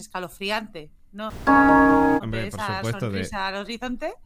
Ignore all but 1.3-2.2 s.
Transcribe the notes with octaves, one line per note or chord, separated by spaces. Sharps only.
D#3 C#4
D#3
D#3